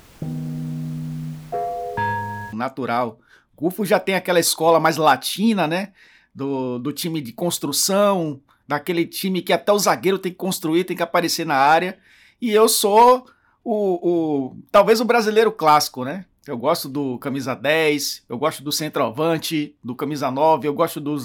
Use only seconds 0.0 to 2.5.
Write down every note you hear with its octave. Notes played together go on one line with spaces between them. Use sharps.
D#3 B3
G#4 B4 F5
G#2 A#5 G#6